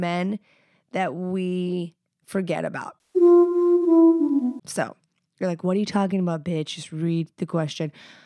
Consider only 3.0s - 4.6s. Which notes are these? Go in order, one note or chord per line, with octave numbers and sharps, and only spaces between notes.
F#4
F4
F4
F4
E4
D4
C#4
B3